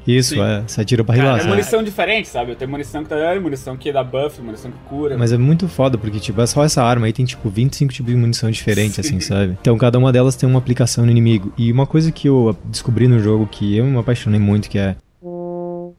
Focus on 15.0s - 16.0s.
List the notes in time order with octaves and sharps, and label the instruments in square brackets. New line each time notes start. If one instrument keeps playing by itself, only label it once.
[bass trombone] F3